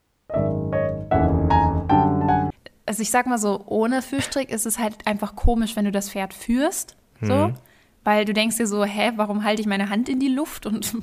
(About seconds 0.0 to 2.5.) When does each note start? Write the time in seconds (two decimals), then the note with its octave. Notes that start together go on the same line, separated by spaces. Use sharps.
0.30 D#5
0.34 G#1 F#2 D#3 G#3 D5 E5
0.72 C#5 D#5
1.11 F1 D#2 C#3 E3 E5 F#5
1.50 G#5 A#5
1.89 F#2 D3 G3 G5 A5
2.21 A5
2.28 F#5 G#5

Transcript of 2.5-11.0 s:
also ich sag mal so, ohne Führstrick ist es halt einfach komisch, wenn du das Pferd führst, so, Mhm. Weil du denkst dir so, hä, warum halte ich meine Hand in die Luft und